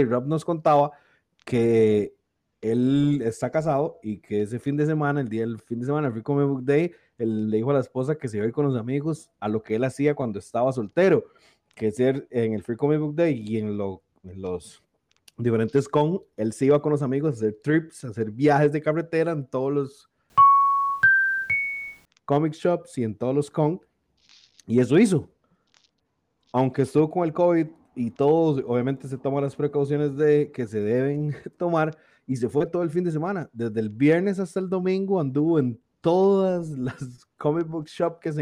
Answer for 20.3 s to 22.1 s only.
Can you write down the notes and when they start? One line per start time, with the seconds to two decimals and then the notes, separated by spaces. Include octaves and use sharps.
20.38 C#6
21.03 G6
21.50 C#7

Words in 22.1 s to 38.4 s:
comic shops y en todos los con, y eso hizo. Aunque estuvo con el COVID y todos, obviamente se toman las precauciones de que se deben tomar, y se fue todo el fin de semana. Desde el viernes hasta el domingo anduvo en todas las comic book shop que se